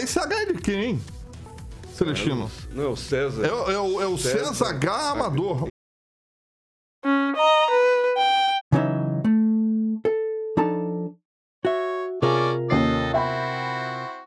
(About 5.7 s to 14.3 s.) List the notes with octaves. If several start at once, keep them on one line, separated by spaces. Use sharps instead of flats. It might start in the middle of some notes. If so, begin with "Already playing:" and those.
C#4
D#5 A#5
B4
G5
C#3 E3 F#3 C#4 D#4 E5
A3
A4
F3 D4 D#4 A4 A5
F#4 C#5 E5
C3 C#4 D4 F4 G#4 A#4 D5
D#2 C#4 A4 D#5 C7
C4 E4 F#4 E5 G5 B5